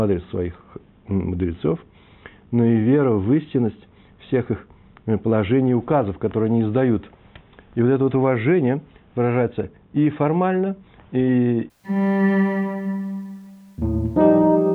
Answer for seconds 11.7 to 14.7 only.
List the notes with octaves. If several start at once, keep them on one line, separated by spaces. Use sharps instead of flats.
G3
D#2 A2
F3 G3 D#4 G4